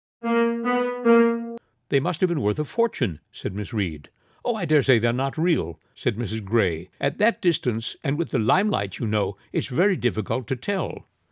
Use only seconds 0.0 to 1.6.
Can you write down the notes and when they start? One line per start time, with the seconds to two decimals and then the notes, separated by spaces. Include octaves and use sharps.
0.24 A#3
0.65 B3
1.04 A#3